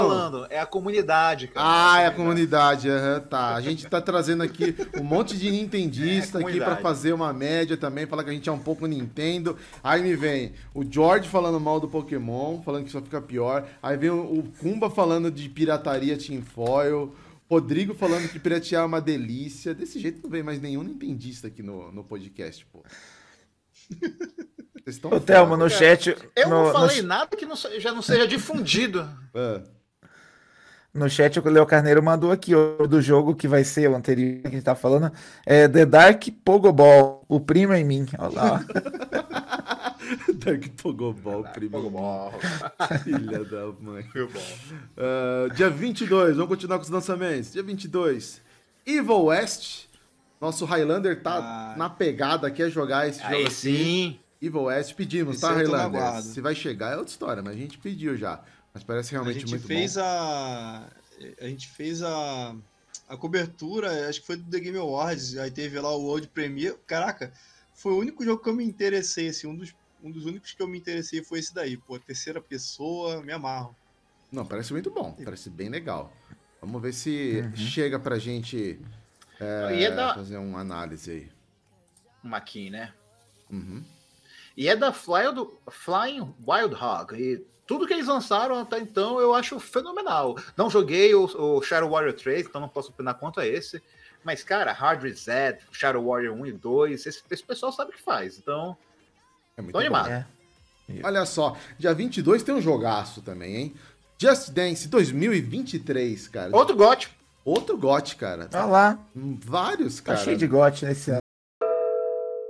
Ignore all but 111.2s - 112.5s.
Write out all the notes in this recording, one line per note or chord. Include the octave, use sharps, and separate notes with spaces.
A4 B4 E5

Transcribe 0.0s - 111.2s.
falando, é a comunidade, cara. Ah, é a comunidade, aham, tá. A gente tá trazendo aqui um monte de nintendista É, aqui pra comunidade. fazer uma média também, falar que a gente é um pouco Nintendo. Aí me vem o George falando mal do Pokémon, falando que só fica pior. Aí vem o, o Kumba falando de pirataria tinfoil. Rodrigo falando que piratear é uma delícia. Desse jeito não vem mais nenhum nintendista aqui no, no podcast, pô. Vocês estão Ô, Thelma, no chat. Eu no, não no falei nada que não já não seja difundido. Ah, No chat, o Leo Carneiro mandou aqui o do jogo que vai ser o anterior que a gente tá falando. É The Dark Pogoball, o primo em mim. Olha lá. Dark Pogobol, primo. Filha da mãe. Ah, dia 22, vamos continuar com os lançamentos. Dia 22, Evil West. Nosso Highlander tá Ah. na pegada, quer jogar esse jogo Aí assim. Evil West, pedimos, Esse tá, Highlander? Se vai chegar é outra história, mas a gente pediu já. Mas parece A realmente gente muito fez bom. a. a gente fez a, a cobertura, acho que foi do The Game Awards, aí teve lá o World Premiere. Caraca, foi o único jogo que eu me interessei, assim, um dos, um dos únicos que eu me interessei foi esse daí, pô, terceira pessoa, me amarro. Não, parece muito bom, parece bem legal. Vamos ver se uhum. chega pra gente é, da... fazer uma análise aí. Uma aqui, né? Uhum. E é da Flying, Flying Wild Hog. E tudo que eles lançaram até então eu acho fenomenal. Não joguei o, o Shadow Warrior 3, então não posso opinar quanto a esse. Mas, cara, Hard Reset, Shadow Warrior 1 e 2, esse, esse pessoal sabe o que faz. Então, é muito tô animado. É. Olha só, dia 22 tem um jogaço também, hein? Just Dance 2023, cara. Outro GOT. Outro GOT, cara. Tá lá. Vários, cara. Tá cheio de GOT nesse ano.